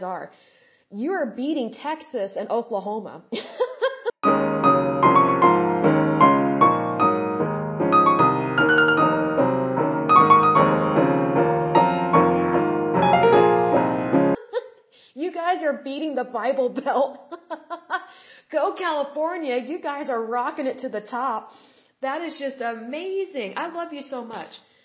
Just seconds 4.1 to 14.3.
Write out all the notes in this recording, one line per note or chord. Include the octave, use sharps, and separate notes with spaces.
D#2 D#3 G#3 C#4 D#6
D#2 C#3 F#3 D#6
C2 C3 F3 A#3 C#4 C6
C#6
C#6
G#2 F3 A#3 F4 C6
D#2 D#3 G#3 C#4
C#2 C#3 G#3 C#4 F4 C6
A#2 F3 A#3 D#4 C#6
G#2 F#3 A#3 D#6
D#2 D#3 G#3
G#2 F3 G#3 C#4
D#6
C#6
C2 C3 D#3 D#6
D#2 D#3 A#3 F6
F#6
F6
F6
F1 D#2 D#3 A#3 D#4 D#6
C2 C3 F#3 C4
F#1 F#2 D#3 A#3
D#6
G#2 D#3 A#3 C#6
C#6
D#6
F1 D#2 D#3 G#3 C4 C#6
D#2 C#3 F3 C4
F1 D#2 D#3 A#3 F4
F#2 F3 C4 F4 A#5
F1 F2 D#3 A#3 F4 C#6
G#2 D#3 A#3 F4
F#1 F2 C3 F#3
G#5
F5
A#4
A#2 F3 A#3 F4 G#4
C2 A#2 F3 C4 D#4
C#3 F3 G#3 C#4